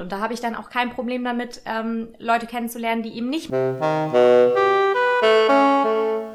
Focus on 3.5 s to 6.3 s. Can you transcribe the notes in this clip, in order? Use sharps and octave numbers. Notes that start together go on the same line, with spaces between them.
C3
D#3
B2
G4
B4
A3
C#4
A3